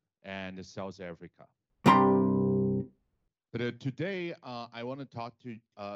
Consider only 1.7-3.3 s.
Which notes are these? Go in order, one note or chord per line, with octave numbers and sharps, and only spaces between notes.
C2 G2 C3 G3 A#5 C6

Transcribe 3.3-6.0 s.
But uh, today, uh, I want to talk to